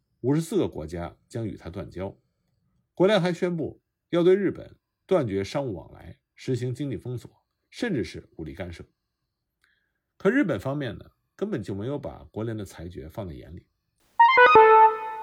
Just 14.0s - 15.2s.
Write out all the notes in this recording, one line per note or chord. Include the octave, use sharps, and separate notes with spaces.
A#5
C6
B4
D#6
A4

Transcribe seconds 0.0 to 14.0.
五十四个国家将与他断交。国联还宣布要对日本断绝商务往来，实行经济封锁，甚至是武力干涉。可日本方面呢，根本就没有把国联的裁决放在眼里，